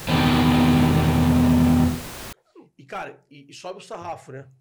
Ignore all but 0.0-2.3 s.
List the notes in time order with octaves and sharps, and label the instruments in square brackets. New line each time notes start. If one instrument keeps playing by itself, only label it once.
[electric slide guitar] E2 B2 D#3 C4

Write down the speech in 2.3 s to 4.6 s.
E, cara, e, e sobe o sarrafo, né?